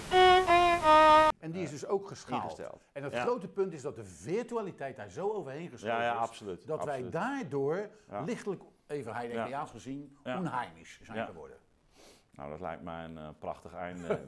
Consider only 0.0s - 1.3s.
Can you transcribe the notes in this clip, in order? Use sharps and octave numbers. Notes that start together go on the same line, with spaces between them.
F#4
F4
D#4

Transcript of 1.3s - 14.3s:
En die is uh, dus ook geschaald. ingesteld. En het Ja. grote punt is dat de virtualiteit daar zo overheen geschoven Ja, ja, is, absoluut. dat wij daardoor lichtelijk, even Heideggeriaans gezien, onheimisch zijn geworden. Nou, dat lijkt mij een uh, prachtig einde.